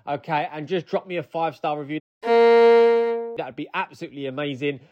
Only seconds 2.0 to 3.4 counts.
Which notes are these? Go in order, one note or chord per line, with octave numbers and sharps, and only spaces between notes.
A#3